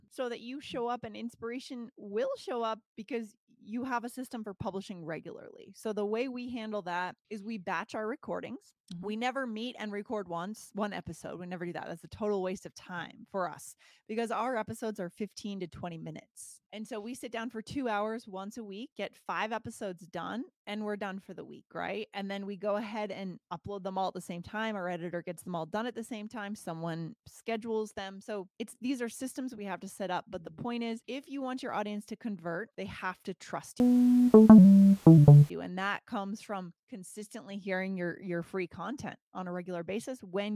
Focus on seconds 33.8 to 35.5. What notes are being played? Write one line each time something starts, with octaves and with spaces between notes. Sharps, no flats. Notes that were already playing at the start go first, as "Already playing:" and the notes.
Already playing: B3
A3
A3
F#3
G3
E3
D3
D3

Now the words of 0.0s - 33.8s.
so that you show up and inspiration will show up because you have a system for publishing regularly. So the way we handle that is we batch our recordings. Mhm. We never meet and record once, one episode. We never do that. That's a total waste of time for us because our episodes are 15 to 20 minutes. And so we sit down for 2 hours once a week, get 5 episodes done, and we're done for the week, right? And then we go ahead and upload them all at the same time. Our editor gets them all done at the same time. Someone schedules them. So it's these are systems we have to set up. But the point is, if you want your audience to convert, they have to trust